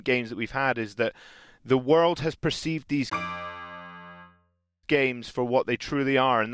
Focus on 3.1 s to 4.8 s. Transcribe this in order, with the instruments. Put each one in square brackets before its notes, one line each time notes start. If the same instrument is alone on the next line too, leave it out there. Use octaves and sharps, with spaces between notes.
[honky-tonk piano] F2 D6 D7